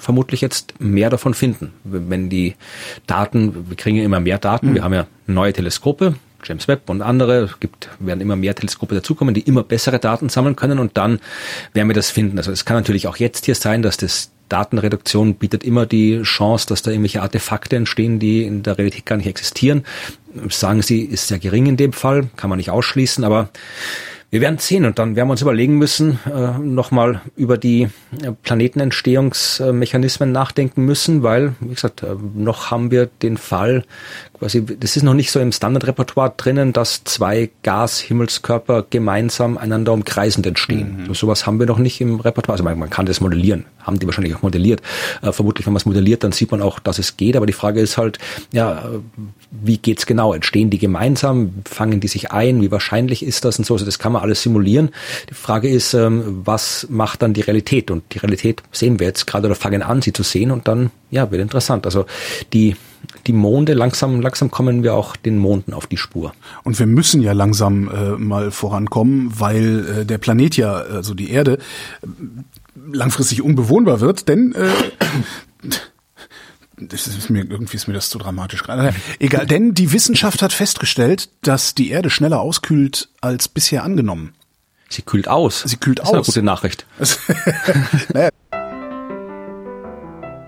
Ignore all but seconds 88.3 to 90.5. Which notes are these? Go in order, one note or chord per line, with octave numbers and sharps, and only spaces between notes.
C2 E5
C4
D5
C4
G3
D4
G3
B3
D2
E3
C3 E5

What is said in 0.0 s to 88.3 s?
vermutlich jetzt mehr davon finden. Wenn die Daten, wir kriegen ja immer mehr Daten, mhm. wir haben ja neue Teleskope, James Webb und andere. Es gibt, werden immer mehr Teleskope dazukommen, die immer bessere Daten sammeln können und dann werden wir das finden. Also es kann natürlich auch jetzt hier sein, dass das Datenreduktion bietet immer die Chance, dass da irgendwelche Artefakte entstehen, die in der Realität gar nicht existieren. Sagen Sie, ist sehr gering in dem Fall, kann man nicht ausschließen, aber wir werden sehen und dann werden wir uns überlegen müssen, äh, nochmal über die äh, Planetenentstehungsmechanismen nachdenken müssen, weil, wie gesagt, äh, noch haben wir den Fall, quasi, das ist noch nicht so im Standardrepertoire drinnen, dass zwei Gashimmelskörper gemeinsam einander umkreisend entstehen. Mhm. sowas haben wir noch nicht im Repertoire. Also man, man kann das modellieren, haben die wahrscheinlich auch modelliert. Äh, vermutlich, wenn man es modelliert, dann sieht man auch, dass es geht. Aber die Frage ist halt, ja, wie geht's genau? Entstehen die gemeinsam? Fangen die sich ein? Wie wahrscheinlich ist das und so? Also das kann man alles simulieren. Die Frage ist, ähm, was macht dann die Realität? Und die Realität sehen wir jetzt gerade oder fangen an, sie zu sehen und dann, ja, wird interessant. Also die die Monde, langsam, langsam kommen wir auch den Monden auf die Spur. Und wir müssen ja langsam äh, mal vorankommen, weil äh, der Planet ja, also die Erde, langfristig unbewohnbar wird, denn äh, das ist mir irgendwie ist mir das zu dramatisch gerade. Egal, denn die Wissenschaft hat festgestellt, dass die Erde schneller auskühlt als bisher angenommen. Sie kühlt aus. Sie kühlt das aus. Ist eine gute Nachricht. naja,